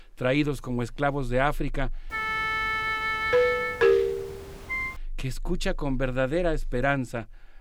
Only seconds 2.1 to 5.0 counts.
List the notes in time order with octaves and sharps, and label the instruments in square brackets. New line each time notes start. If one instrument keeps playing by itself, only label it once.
[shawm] A4
[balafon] B4
G4 A#4
[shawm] C6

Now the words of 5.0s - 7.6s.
que escucha con verdadera esperanza